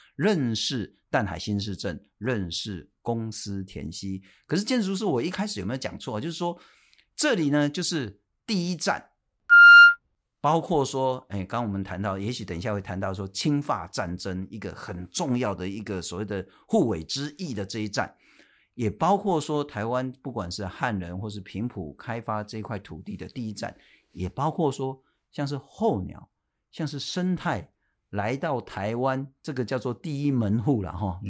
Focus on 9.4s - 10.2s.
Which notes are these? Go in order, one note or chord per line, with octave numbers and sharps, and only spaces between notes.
F6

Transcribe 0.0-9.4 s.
认识淡海新市镇，认识公司田溪。可是建筑师，我一开始有没有讲错？就是说这里呢，就是第一站。